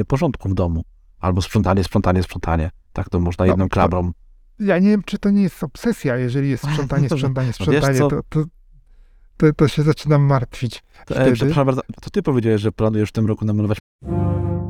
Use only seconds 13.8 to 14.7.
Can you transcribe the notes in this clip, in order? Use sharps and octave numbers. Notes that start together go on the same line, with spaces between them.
D2 G2 B2 F3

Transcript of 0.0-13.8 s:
porządku w domu. Albo sprzątanie, sprzątanie, sprzątanie. Tak to można No, jedną klabrą. Ja nie wiem, czy to nie jest obsesja, jeżeli jest sprzątanie, sprzątanie, sprzątanie, co? to, to, to, to się zaczynam martwić. To, Wtedy- e, przepraszam bardzo, to ty powiedziałeś, że planujesz w tym roku namalować